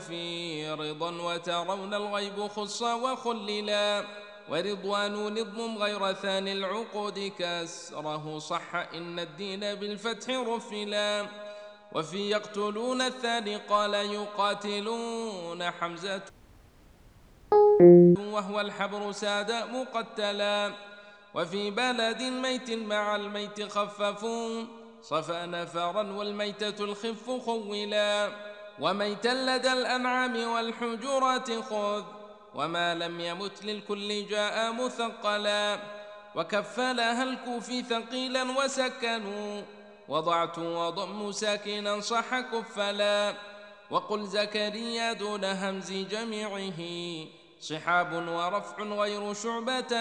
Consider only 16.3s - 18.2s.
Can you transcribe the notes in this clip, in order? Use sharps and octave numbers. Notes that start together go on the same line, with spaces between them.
G#4
F3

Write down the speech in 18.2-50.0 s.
وهو الحبر ساد مقتلا. وفي بلد ميت مع الميت خففون صفى نفرا والميتة الخف خولا. وميتا لدى الأنعام والحجرات خذ وما لم يمت للكل جاء مثقلا. وكفلها الكوفي ثقيلا وسكنوا وضعت وضم ساكنا صح كفلا. وقل زكريا دون همز جميعه صحاب ورفع غير شعبة